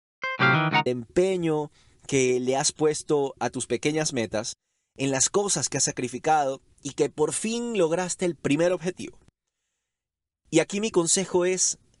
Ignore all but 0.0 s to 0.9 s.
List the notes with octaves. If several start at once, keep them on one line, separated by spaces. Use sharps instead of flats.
C5
A2 C3 F#3 G4 D5 F5
D#3 E3
C#2 D#3 D#4 F#5 A#5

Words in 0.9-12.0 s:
empeño que le has puesto a tus pequeñas metas, en las cosas que has sacrificado y que por fin lograste el primer objetivo. Y aquí mi consejo es,